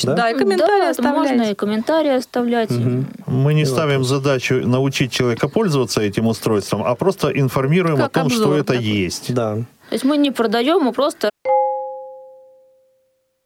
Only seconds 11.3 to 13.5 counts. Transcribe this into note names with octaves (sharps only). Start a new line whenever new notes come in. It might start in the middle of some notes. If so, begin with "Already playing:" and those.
C5 G#5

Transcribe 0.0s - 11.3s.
да, да? и комментарии да, оставляйте. можно и комментарии оставлять. Мы не ставим задачу научить человека пользоваться этим устройством, а просто информируем Как о том, обзор что это такой. есть. Да. То есть мы не продаем, мы просто